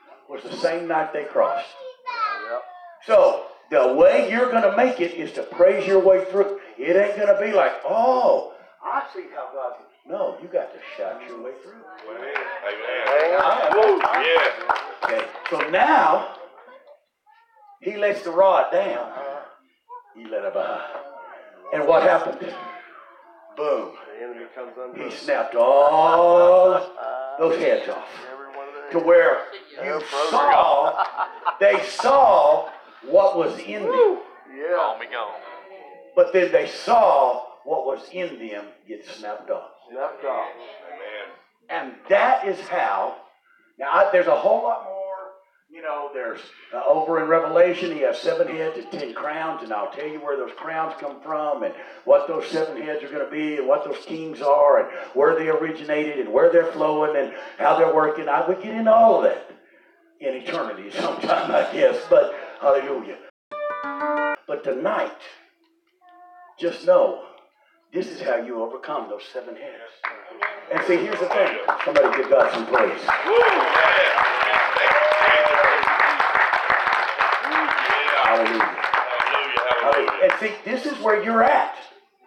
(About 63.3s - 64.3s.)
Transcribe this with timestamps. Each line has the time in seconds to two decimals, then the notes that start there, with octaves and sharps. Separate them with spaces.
63.51 D5
63.70 B4
63.83 C#4
64.00 D4
64.17 A#4